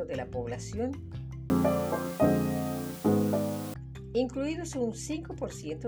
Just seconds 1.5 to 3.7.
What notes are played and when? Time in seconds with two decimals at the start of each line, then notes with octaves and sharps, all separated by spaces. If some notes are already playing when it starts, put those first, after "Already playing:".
Already playing: F2 D3 G#3 C4
1.65 D5
1.92 C5
2.20 F2 D3 G#3 C4 D#5
3.04 G#2 D#3 G#3 B3
3.33 D5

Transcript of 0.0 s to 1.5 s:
de la población,